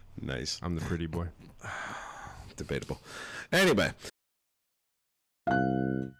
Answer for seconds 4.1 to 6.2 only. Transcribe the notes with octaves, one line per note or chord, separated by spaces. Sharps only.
C2 F5 F#6